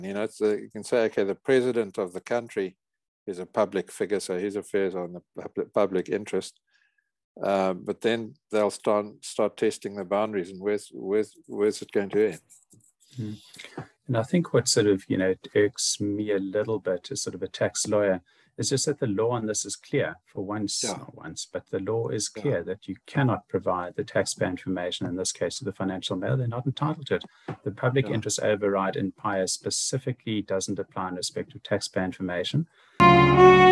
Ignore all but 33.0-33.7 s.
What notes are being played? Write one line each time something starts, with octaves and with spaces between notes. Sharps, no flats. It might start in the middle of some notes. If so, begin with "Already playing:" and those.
Already playing: D2 C#3 F#3 F4
F#4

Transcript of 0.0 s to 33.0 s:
You know, it's a, you can say, okay, the president of the country is a public figure, so his affairs are in the public, public interest. Uh, but then they'll start start testing the boundaries, and where's where's where's it going to end? Mm. And I think what sort of you know irks me a little bit as sort of a tax lawyer is just that the law on this is clear for once, yeah. not once, but the law is clear yeah. that you cannot provide the taxpayer information, in this case to the financial mail, they're not entitled to it. The public yeah. interest override in PAIA specifically doesn't apply in respect of taxpayer information.